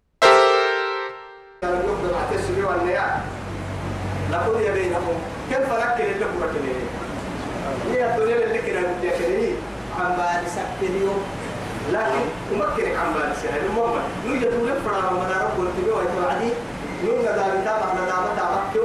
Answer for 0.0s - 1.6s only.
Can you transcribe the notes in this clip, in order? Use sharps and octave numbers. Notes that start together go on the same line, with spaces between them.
G4 A4 A#4 C5 E5